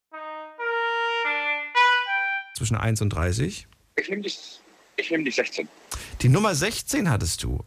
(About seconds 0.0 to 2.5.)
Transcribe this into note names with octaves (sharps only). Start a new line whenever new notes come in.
D#4
A#4
D4
B4
G5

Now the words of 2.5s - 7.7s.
Zwischen 1 und 30? Ich nehme dich, ich nehm dich 16. Die Nummer 16 hattest du.